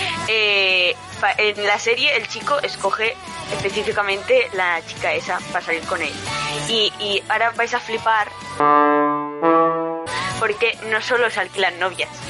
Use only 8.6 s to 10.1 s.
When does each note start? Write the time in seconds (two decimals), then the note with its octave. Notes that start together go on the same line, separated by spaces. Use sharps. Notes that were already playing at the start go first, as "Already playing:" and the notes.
Already playing: D3
9.42 E3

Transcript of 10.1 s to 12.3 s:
porque no solo se alquilan novias,